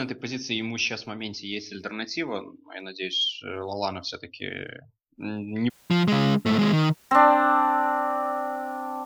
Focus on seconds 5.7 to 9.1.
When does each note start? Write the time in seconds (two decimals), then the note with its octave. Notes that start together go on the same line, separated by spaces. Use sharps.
5.91 F3
6.08 C#3 G#3
6.46 G#2 A3
6.59 D#2 G#3
6.73 D#3
7.11 C4 D4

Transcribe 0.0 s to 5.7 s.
на этой позиции ему сейчас в моменте есть альтернатива. Я надеюсь, Лалана все-таки не